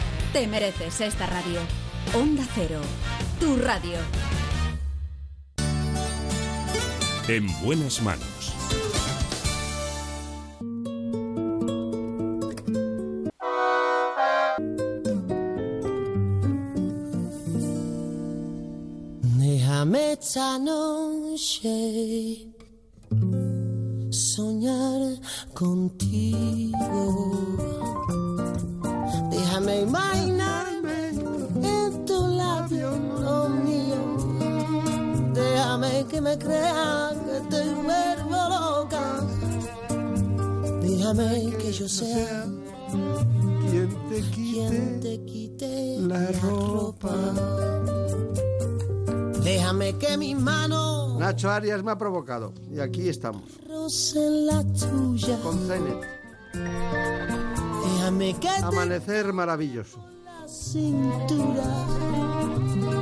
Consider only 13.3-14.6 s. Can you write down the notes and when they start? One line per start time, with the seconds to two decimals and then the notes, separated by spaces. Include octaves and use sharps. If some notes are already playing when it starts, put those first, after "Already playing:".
13.41 D#4 F#4 B4 E5 F#5
14.17 C#4 C5 D#5 F5 G5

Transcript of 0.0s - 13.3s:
Te mereces esta radio. Onda Cero, tu radio. En buenas manos.